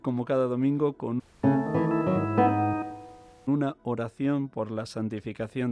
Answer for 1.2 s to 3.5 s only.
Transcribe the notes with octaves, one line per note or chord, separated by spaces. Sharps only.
C#3 A3
D#3
E3
E4
F#3
G#2
B3 D#4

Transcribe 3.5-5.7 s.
una oración por la santificación